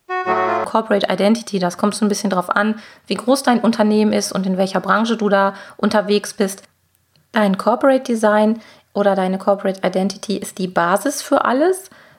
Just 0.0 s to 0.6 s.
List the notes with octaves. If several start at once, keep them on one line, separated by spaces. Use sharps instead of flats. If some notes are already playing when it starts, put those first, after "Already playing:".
F#4
A2 F#3 A3 F#4
F#4
F4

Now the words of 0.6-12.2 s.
Corporate Identity. Das kommt so ein bisschen darauf an, wie groß dein Unternehmen ist und in welcher Branche du da unterwegs bist. Dein Corporate Design oder deine Corporate Identity ist die Basis für alles